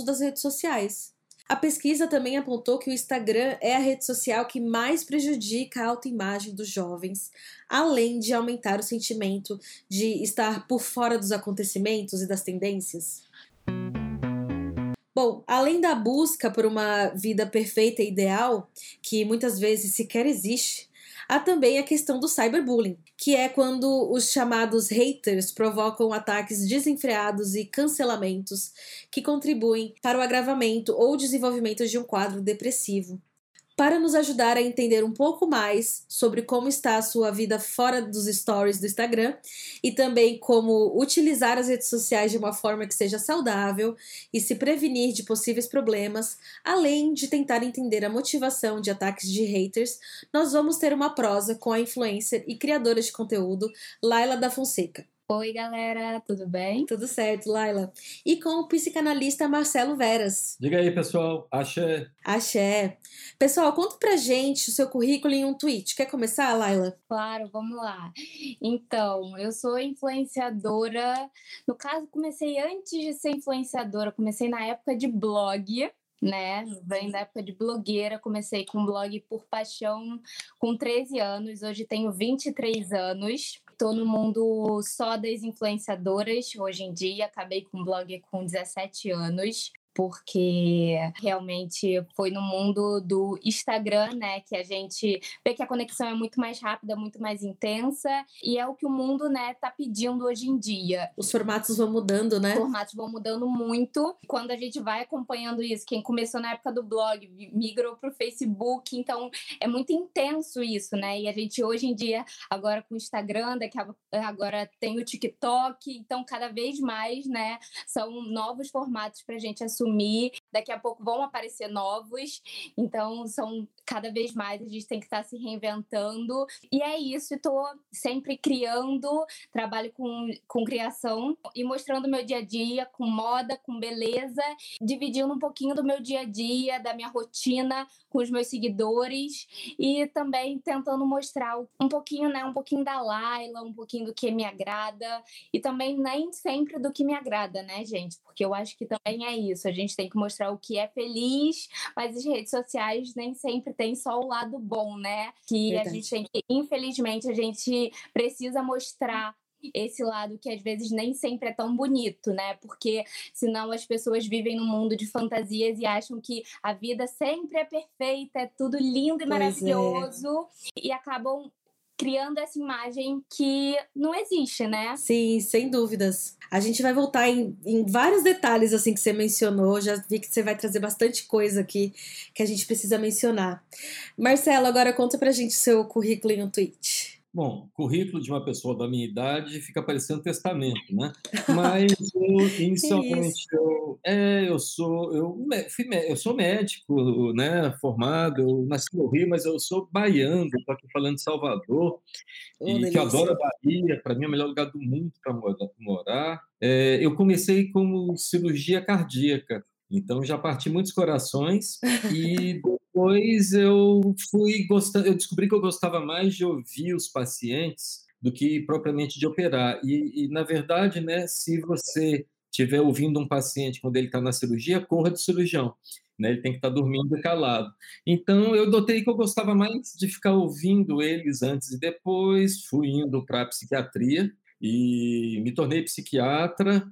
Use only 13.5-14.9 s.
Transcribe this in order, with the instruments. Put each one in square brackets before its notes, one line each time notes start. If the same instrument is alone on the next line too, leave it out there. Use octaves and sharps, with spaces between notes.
[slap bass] B2 F#3
C#2 A3
B2 B3
E2 C#4
B2 B3